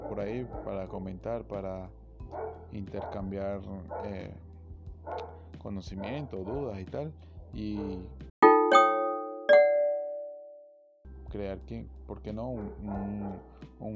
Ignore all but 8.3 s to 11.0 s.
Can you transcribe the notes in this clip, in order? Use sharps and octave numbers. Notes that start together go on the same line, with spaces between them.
D#4 F4 A4 G5
C#5 G5 D#6
D5 F#5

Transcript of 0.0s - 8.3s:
por ahí para comentar, para intercambiar eh, conocimiento, dudas y tal. Y